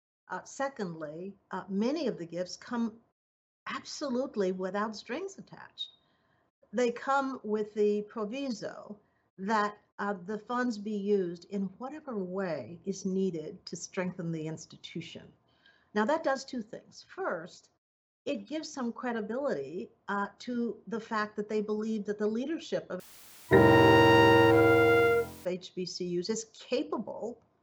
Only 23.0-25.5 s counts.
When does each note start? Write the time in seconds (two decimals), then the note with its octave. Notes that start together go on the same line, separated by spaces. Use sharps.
23.51 F1 A2 G3 A#4 A#5 A#6
24.52 F5